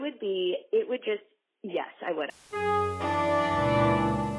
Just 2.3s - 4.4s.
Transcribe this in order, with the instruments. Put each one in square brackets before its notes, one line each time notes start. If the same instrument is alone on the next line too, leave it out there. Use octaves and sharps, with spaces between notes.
[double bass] F#2 [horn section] G#4
[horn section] E3 D5 [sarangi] D4
[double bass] C#2 A#2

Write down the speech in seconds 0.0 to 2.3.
would be, it would just, yes, I would.